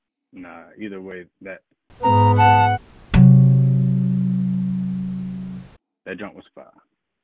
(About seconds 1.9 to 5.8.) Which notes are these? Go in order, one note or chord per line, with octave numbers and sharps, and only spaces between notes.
G#2 B3 A#5
F#5 A5
C3 F#3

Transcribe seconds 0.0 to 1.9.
nah, either way that